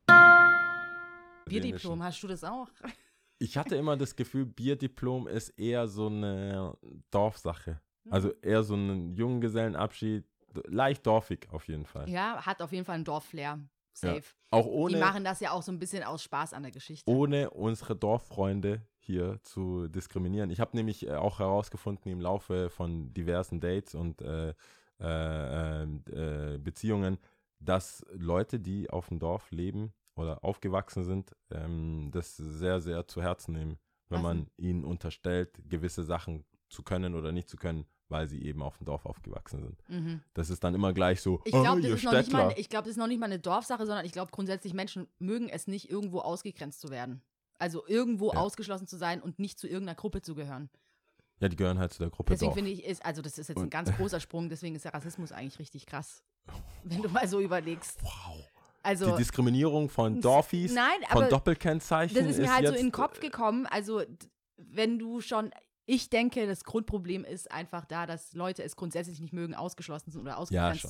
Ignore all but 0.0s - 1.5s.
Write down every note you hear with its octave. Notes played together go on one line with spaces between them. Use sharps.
F4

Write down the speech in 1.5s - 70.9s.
Bierdiplom. Hast du das auch? Ich hatte immer das Gefühl, Bierdiplom ist eher so eine Dorfsache. Also eher so ein Junggesellenabschied, leicht dorfig auf jeden Fall. Ja, hat auf jeden Fall ein Dorfflair. Ja. Safe. Auch Die ohne, machen das ja auch so ein bisschen aus Spaß an der Geschichte. ohne unsere Dorffreunde hier zu diskriminieren. Ich habe nämlich äh, auch herausgefunden im Laufe von diversen Dates und äh, äh, äh, äh, Beziehungen, dass Leute, die auf dem Dorf leben oder aufgewachsen sind, ähm, das sehr, sehr zu Herzen nehmen, wenn Was man ihnen unterstellt, gewisse Sachen zu können oder nicht zu können, weil sie eben auf dem Dorf aufgewachsen sind. Das ist dann immer gleich so, Mhm. Ich glaube, oh, das, ist glaub, das ist noch nicht mal eine Dorfsache, sondern ich glaube grundsätzlich, Menschen mögen es nicht, irgendwo ausgegrenzt zu werden. Also irgendwo Ja. ausgeschlossen zu sein und nicht zu irgendeiner Gruppe zu gehören. Ja, die gehören halt zu der Gruppe Deswegen finde ich, ist, also das ist jetzt ein Und- ganz großer Sprung, deswegen ist der Rassismus eigentlich richtig krass. Wenn du mal so überlegst. wow. Also, die Diskriminierung von Dorfis, Nein, von aber Doppelkennzeichen das ist mir halt so in den Kopf gekommen. Also, wenn du schon, ich denke, das Grundproblem ist einfach da, dass Leute es grundsätzlich nicht mögen, ausgeschlossen sind oder ausgegrenzt schon.